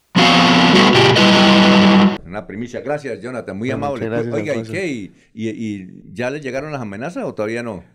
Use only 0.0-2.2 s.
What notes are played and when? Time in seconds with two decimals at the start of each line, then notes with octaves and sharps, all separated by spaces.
0.16 F3 B3 C4 F#4 F5
0.73 G3 A3 B3 D#4 F#4 B4
0.94 A#2 C#3 F4 G4
1.16 F#3 G3 E4 F#4 B4 D#5